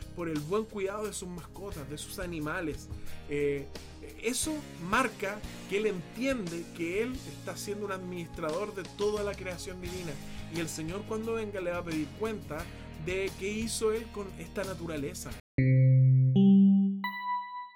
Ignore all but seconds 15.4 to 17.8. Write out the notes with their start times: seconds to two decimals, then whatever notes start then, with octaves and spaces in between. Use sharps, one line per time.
15.58 C3
16.36 G3
17.04 B5